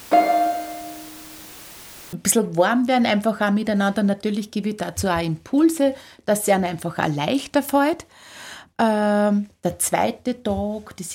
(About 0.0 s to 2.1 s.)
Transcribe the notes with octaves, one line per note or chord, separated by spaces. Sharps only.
D#4 D5 F5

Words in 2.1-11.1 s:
ein bisschen warm werden, einfach auch miteinander. Natürlich gebe ich dazu auch Impulse, dass es ihnen einfach auch leichter fällt. Ähm, der zweite Tag, das